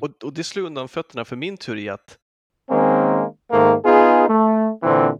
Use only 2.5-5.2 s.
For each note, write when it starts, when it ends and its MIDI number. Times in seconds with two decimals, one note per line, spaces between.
2.70 3.24 51
2.70 3.24 56
2.70 3.24 58
2.70 3.24 60
2.70 3.24 61
3.51 3.74 44
3.51 3.74 51
3.51 3.74 57
3.51 3.74 58
3.85 4.25 59
3.85 4.25 63
3.85 4.25 65
3.85 4.25 68
4.28 4.69 57
4.83 5.10 46
4.83 5.10 50
4.83 5.10 52
4.83 5.10 60